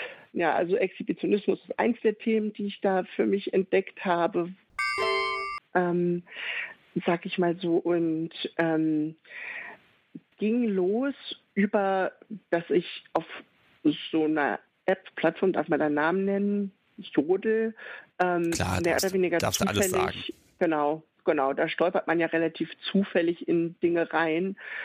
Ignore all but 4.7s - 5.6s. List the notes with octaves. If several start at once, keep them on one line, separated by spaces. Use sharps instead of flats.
D6 G6 C7 C#7
G4 A4 E5 C6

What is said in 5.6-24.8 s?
ähm, sag ich mal so. Und ähm, ging los über, dass ich auf so einer App-Plattform, darf man da Namen nennen, Jodel, ähm, Klar, mehr darfst, oder weniger darfst zufällig. Alles sagen. Genau, genau. Da stolpert man ja relativ zufällig in Dinge rein.